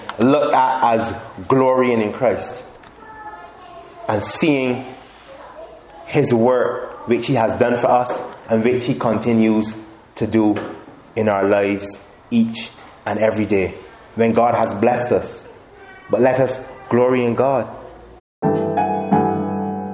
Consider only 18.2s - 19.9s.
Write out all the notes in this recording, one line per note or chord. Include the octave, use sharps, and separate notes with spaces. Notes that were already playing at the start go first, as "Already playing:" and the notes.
G2 E3 A3 G5 A5
F#5 G#5
G2 E3 A3 F#5 G#5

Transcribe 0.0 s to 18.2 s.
looked at as glorying in Christ and seeing His work which He has done for us and which He continues to do in our lives each and every day when God has blessed us. But let us glory in God